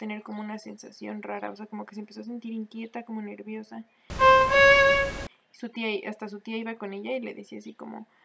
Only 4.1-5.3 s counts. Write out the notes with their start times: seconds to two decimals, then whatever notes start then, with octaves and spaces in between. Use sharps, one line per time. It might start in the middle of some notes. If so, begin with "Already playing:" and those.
4.20 C5
4.50 C#5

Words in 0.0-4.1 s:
tener como una sensación rara, o sea, como que se empezó a sentir inquieta, como nerviosa.